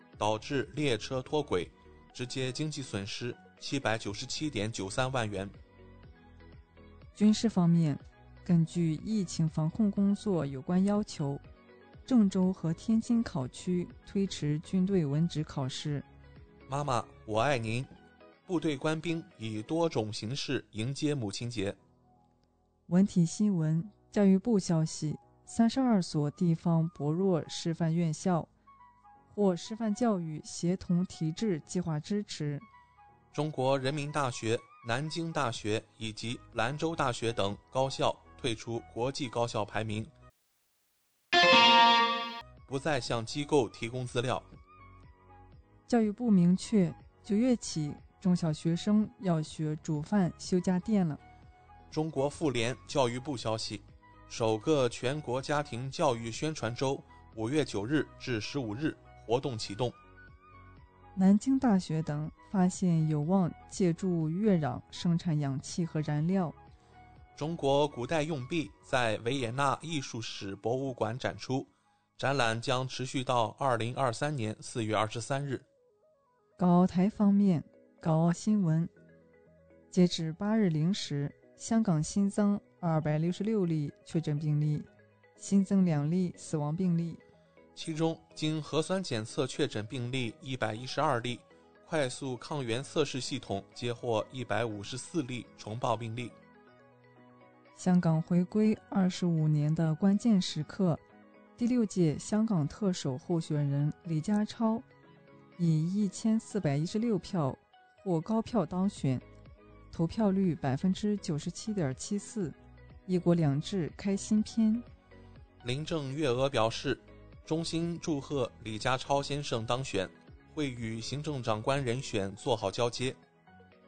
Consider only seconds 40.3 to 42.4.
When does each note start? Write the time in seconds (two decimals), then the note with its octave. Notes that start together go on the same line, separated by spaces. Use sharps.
41.34 F4
41.43 C5
41.52 A#3